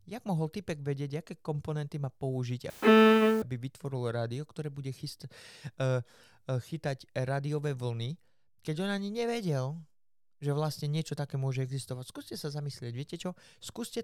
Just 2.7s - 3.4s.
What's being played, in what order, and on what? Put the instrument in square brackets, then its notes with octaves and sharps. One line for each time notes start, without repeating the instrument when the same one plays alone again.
[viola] A3